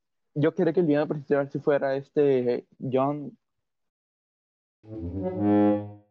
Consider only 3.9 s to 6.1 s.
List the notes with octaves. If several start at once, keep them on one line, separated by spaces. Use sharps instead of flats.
A2
F2
G2
F#3
G#2